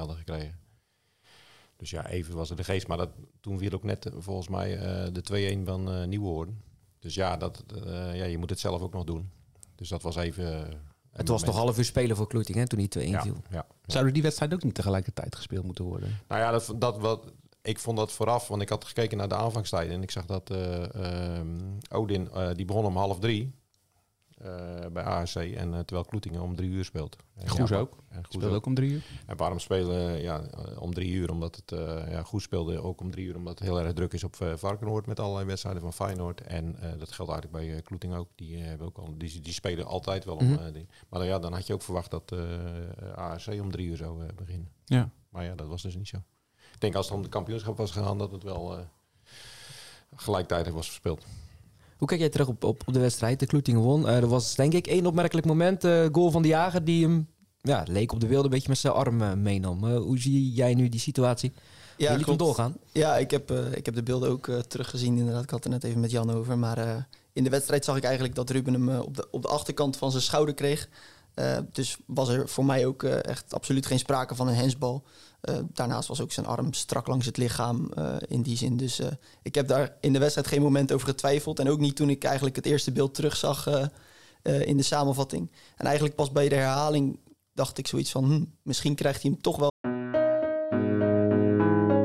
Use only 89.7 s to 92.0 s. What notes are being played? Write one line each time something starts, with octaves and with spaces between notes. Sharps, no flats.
B2
D#4
D#4
G#2 B2
D#4
B2
E3
C#4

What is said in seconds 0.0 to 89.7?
hadden gekregen. Dus ja, even was er de geest. Maar dat, toen viel ook net volgens mij de 2-1 van Nieuwhoorn. Dus ja, dat, ja, je moet het zelf ook nog doen. Dus dat was even het was nog half uur spelen voor Kloeting hè, toen hij 2-1 ja, viel. Ja, Zouden die wedstrijd ook niet tegelijkertijd gespeeld moeten worden? Nou ja, dat, dat, wat, ik vond dat vooraf, want ik had gekeken naar de aanvangstijd en ik zag dat uh, Odin, uh, die begon om half drie. Eh, bij ASC. En uh, terwijl Kloetingen om drie uur speelt. Goes ja, ook. En Goes speelde ook om drie uur. En waarom spelen ja, om drie uur? Omdat het ja, Goes speelde ook om drie uur. Omdat het heel erg druk is op Varkenoord met allerlei wedstrijden van Feyenoord. En dat geldt eigenlijk bij Kloeting ook. Die, hebben ook al, die, die spelen altijd wel om mm -hmm. Maar dan, ja, dan had je ook verwacht dat ASC om drie uur zou beginnen. Ja. Maar ja, dat was dus niet zo. Ik denk als het om de kampioenschap was gegaan, dat het wel gelijktijdig was verspeeld. Hoe kijk jij terug op, op, de wedstrijd? De Kloetingen won. Uh, er was denk ik één opmerkelijk moment. Uh, goal van de jager die hem ja, leek op de wilde een beetje met zijn arm uh, meenam. hoe zie jij nu die situatie? Ja, Jullie klopt. doorgaan? Ja, ik heb, ik heb de beelden ook teruggezien. Inderdaad, ik had het net even met Jan over. Maar in de wedstrijd zag ik eigenlijk dat Ruben hem op, de, op de achterkant van zijn schouder kreeg. Dus was er voor mij ook echt absoluut geen sprake van een hensbal. Uh, daarnaast was ook zijn arm strak langs het lichaam in die zin. Dus ik heb daar in de wedstrijd geen moment over getwijfeld. En ook niet toen ik eigenlijk het eerste beeld terugzag in de samenvatting. En eigenlijk pas bij de herhaling dacht ik zoiets van... Hm, misschien krijgt hij hem toch wel